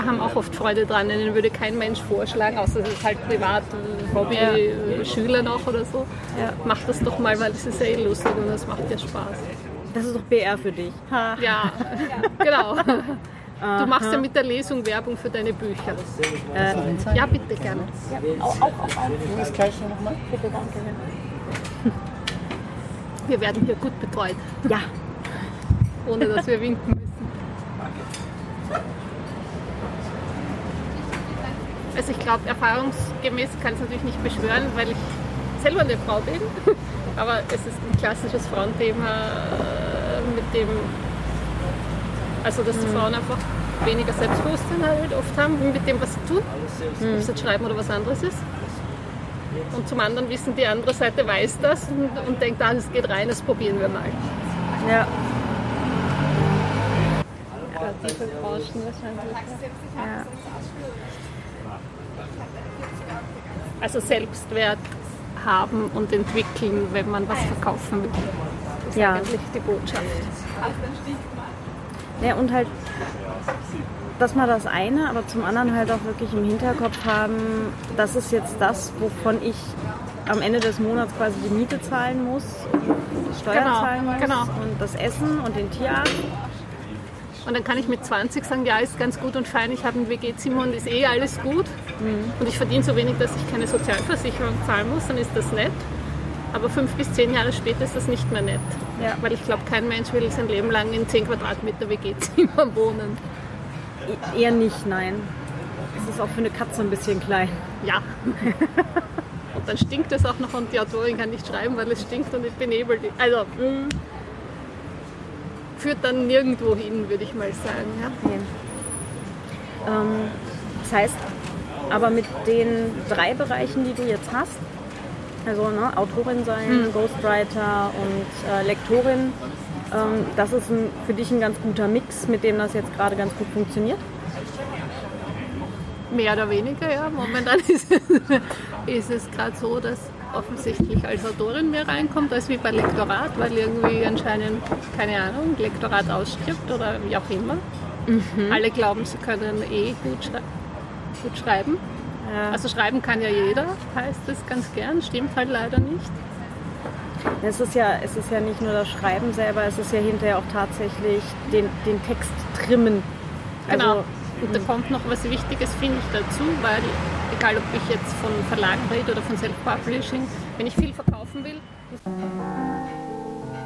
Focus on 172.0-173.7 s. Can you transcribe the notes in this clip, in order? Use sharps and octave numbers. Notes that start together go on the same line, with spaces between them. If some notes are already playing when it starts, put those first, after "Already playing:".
F#3
F#3
D#2
C4
C4
D#2
A3
A3
C3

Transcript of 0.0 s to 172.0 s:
haben auch oft Freude dran, denen würde kein Mensch vorschlagen, außer es ist halt privat, ein Hobby, Ja. äh, Schüler noch oder so. Ja. Mach das doch mal, weil es ist ja eh lustig und das macht dir Spaß. Das ist doch BR für dich. Ha. Ja, genau. Du machst ja mit der Lesung Werbung für deine Bücher. Äh, Ja, bitte gerne. Das gleiche nochmal. bitte, danke. Wir werden hier gut betreut, Ja, ohne dass wir winken müssen. Also ich glaube, erfahrungsgemäß kann es natürlich nicht beschwören, weil ich selber eine Frau bin. Aber es ist ein klassisches Frauenthema, äh, mit dem, also dass die Frauen einfach weniger Selbstbewusstsein halt oft haben mit dem, was sie tun, ob es jetzt schreiben oder was anderes ist. Und zum anderen wissen die andere Seite weiß das und, und denkt, ah, das geht rein, das probieren wir mal. ja. Kreative Branchen wahrscheinlich. ja. Also Selbstwert haben und entwickeln, wenn man was verkaufen will. Das ist Ja. eigentlich die Botschaft. Ja, und halt, das mal das eine, aber zum anderen halt auch wirklich im Hinterkopf haben, das ist jetzt das, wovon ich am Ende des Monats quasi die Miete zahlen muss, die Steuer Genau, zahlen muss genau. und das Essen und den Tierarzt. Und dann kann ich mit 20 sagen, ja, ist ganz gut und fein, ich habe ein WG-Zimmer und ist eh alles gut. Und ich verdiene so wenig, dass ich keine Sozialversicherung zahlen muss, dann ist das nett. Aber fünf bis zehn Jahre später ist das nicht mehr nett. Ja. Weil ich glaube, kein Mensch will sein Leben lang in 10 Quadratmeter WG-Zimmer wohnen. E- Eher nicht, nein. ist auch für eine Katze ein bisschen klein. Ja. und dann stinkt es auch noch und die Autorin kann nicht schreiben, weil es stinkt und es benebelt. Also führt dann nirgendwo hin, würde ich mal sagen. Ja. Okay. Ähm, das heißt, aber mit den drei Bereichen, die du jetzt hast, also ne, Autorin sein, Ghostwriter und äh, Lektorin, ähm, das ist ein, für dich ein ganz guter Mix, mit dem das jetzt gerade ganz gut funktioniert. Mehr oder weniger, ja. Momentan ist es, ist es gerade so, dass offensichtlich als Autorin mehr reinkommt als wie bei Lektorat, weil irgendwie anscheinend, keine Ahnung, Lektorat ausstirbt oder wie auch immer. Alle glauben, sie können eh gut, schrei gut schreiben. Ja. Also schreiben kann ja jeder, heißt es ganz gern, stimmt halt leider nicht. Es ist, ja, es ist ja nicht nur das Schreiben selber, es ist ja hinterher auch tatsächlich den, den Text trimmen. Genau. Also, und da kommt noch was Wichtiges, finde ich, dazu, weil egal ob ich jetzt von Verlagen rede oder von Self-Publishing, wenn ich viel verkaufen will, muss